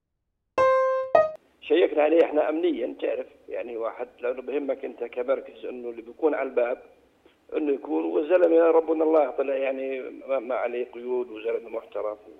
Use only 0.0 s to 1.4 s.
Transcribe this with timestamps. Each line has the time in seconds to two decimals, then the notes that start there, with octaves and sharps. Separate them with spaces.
0.58 C5
1.15 D#5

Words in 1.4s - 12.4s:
شيكنا عليه إحنا امنيا تعرف يعني واحد لأنه بهمك أنت كمركز إنه اللي بيكون على الباب إنه يكون والزلمه ربنا الله طلع يعني ما, ما عليه قيود وزلمه محترم